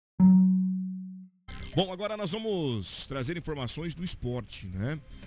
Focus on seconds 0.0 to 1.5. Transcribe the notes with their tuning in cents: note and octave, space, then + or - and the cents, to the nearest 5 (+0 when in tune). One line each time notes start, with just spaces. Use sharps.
F#3 +15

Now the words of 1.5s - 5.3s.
Bom, agora nós vamos trazer informações do esporte, né?